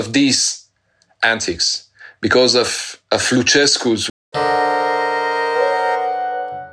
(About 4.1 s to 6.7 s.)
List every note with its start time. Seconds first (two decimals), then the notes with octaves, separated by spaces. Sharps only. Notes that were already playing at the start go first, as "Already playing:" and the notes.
4.35 D3 A#4 C5 D#5
5.56 B4 C#5 F#5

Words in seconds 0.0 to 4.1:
of these antics, because of, of